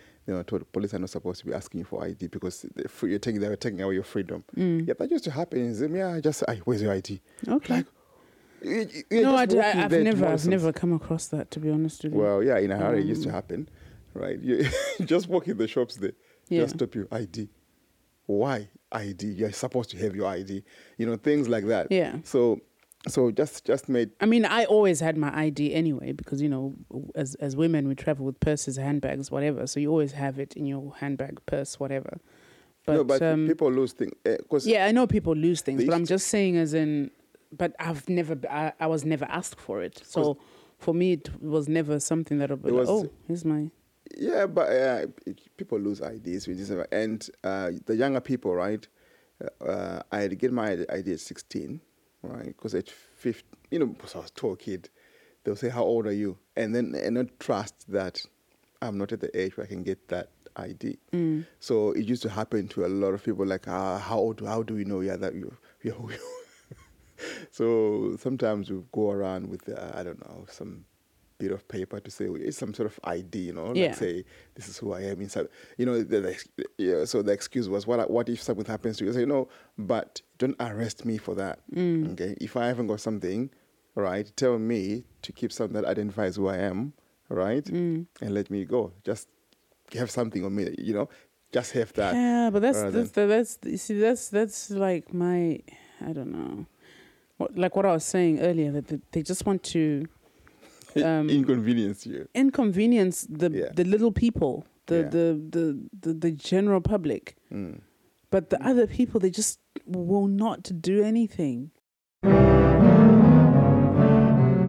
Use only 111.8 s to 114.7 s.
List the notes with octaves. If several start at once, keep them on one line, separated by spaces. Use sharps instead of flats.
C2 G#2 C#3 E3 G3
A#2 D#3 F#3 G3 A3 A#3
F2 D#3 F#3 G#3 B3
G1 G2 C#3
C#2 D3 F#3 A3
C3 F#3